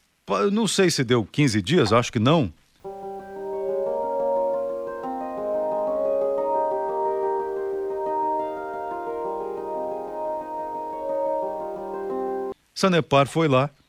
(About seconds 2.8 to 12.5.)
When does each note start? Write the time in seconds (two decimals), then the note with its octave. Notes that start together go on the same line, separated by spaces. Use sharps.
2.84 G3
3.02 G3
3.19 G4
3.36 D#4
3.53 C#5
3.68 G#3
3.86 A#3
4.02 C#4
4.20 A#3
4.36 F4
4.53 F4
4.69 F4
4.87 C5
5.03 C4
5.21 D#5
5.37 G#3
5.54 D#4
5.71 G#3
5.87 C#4
6.05 G#4
6.21 G#4
6.38 D#4
6.54 G4
6.71 G4
6.89 A#3
7.05 A#4
7.23 G4
7.40 G4
7.56 C5
7.72 D#4
7.90 D#4
8.06 D#4
8.22 D#4
8.39 F5
8.56 F5
8.73 F5
8.91 F4
9.07 A#4
9.25 G3
9.40 G#4
9.57 D#4
9.74 C4
9.91 G#4
10.08 D#4
10.25 D#4
10.41 D#4
10.59 D#4
10.75 D#4
10.92 C#5
11.09 D#4
11.26 D#4
11.42 G3
11.60 F4
11.76 G3
11.94 C5
12.10 C4
12.27 C5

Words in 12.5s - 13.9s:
Sanepar foi lá